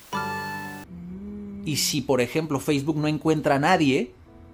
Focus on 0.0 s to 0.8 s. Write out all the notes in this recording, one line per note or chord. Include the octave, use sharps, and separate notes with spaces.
G2 D3 F#3 A5 B5 D6 F6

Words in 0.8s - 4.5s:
Y si por ejemplo Facebook no encuentra a nadie,